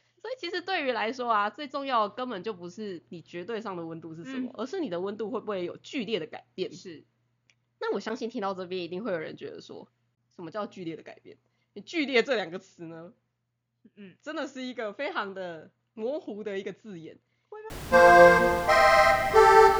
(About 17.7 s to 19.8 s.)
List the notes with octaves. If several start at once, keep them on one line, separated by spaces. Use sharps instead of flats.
F3 A#3 C5
D#5 E5 G5 C6
G4 A4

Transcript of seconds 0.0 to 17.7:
所以其实对于来说啊，最重要的根本就不是你绝对上的温度是什么，嗯而是你的温度会不会有剧烈的改变。是，那我相信听到这边一定会有人觉得说，什么叫剧烈的改变？剧烈这两个词呢，嗯，真的是一个非常的模糊的一个字眼。